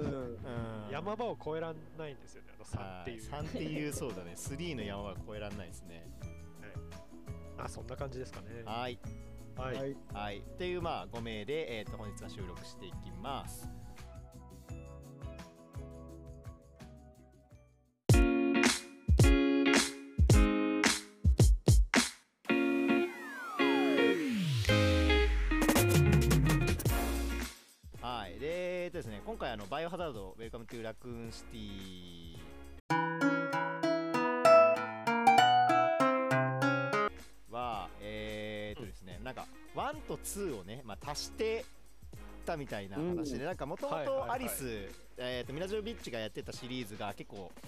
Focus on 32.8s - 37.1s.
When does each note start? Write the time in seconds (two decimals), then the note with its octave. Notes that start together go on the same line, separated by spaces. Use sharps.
32.90 E3
33.21 C#4
33.53 E3
33.83 E4
34.14 B3
34.45 A2 E5
34.76 A2
35.07 A#3
35.27 G5
35.38 B2 F#5
35.69 E4
36.00 C4
36.31 C3
36.62 C#4
36.93 G#3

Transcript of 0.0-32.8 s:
うん。山場を越えらんないんですよねあの3っていう。3っていうそうだね。3の山は超えらんないですね。あそんな感じですかね。はい。はい、はい。はい。っていうまあ5名で、えー、と本日は収録していきます えーとですね今回あのバイオハザード Welcome to Raccoon City